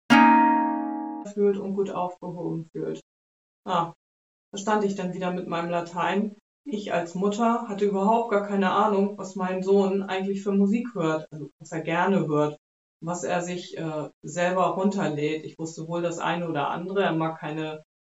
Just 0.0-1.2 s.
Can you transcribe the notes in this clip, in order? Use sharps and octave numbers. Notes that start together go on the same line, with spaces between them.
A#3 C#4 D#4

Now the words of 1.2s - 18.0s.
fühlt und gut aufgehoben fühlt. Ah, da stand ich dann wieder mit meinem Latein ich als Mutter hatte überhaupt gar keine Ahnung, was mein Sohn eigentlich für Musik hört, also was er gerne hört, was er sich äh, selber runterlädt. Ich wusste wohl das eine oder andere. Er mag keine